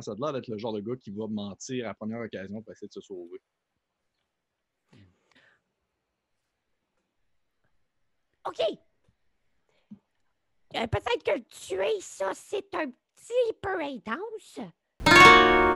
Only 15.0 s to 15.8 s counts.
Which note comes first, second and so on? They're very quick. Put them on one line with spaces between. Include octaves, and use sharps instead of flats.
D#4 F4 C#5 F#4 A#3